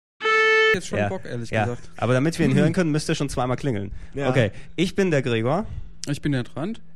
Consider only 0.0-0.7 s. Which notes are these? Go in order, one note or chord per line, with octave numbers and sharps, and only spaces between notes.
A4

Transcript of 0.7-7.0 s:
jetzt schon ja, Bock, ehrlich ja. gesagt. Aber damit wir ihn hören können, müsst ihr schon zweimal klingeln. Ja. Okay, ich bin der Gregor. Ich bin der Trant.